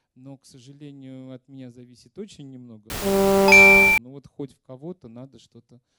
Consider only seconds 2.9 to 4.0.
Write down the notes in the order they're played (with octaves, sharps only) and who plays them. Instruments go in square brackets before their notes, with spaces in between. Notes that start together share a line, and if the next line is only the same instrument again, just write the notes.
[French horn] G3
[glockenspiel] A5 D7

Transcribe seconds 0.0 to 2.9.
Но, к сожалению, от меня зависит очень немного.